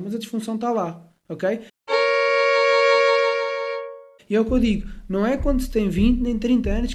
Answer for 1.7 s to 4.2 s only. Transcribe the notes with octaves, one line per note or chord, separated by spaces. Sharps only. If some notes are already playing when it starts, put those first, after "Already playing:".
A#4 C#5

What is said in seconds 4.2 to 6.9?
E é o que eu digo, não é quando se tem 20 nem 30 anos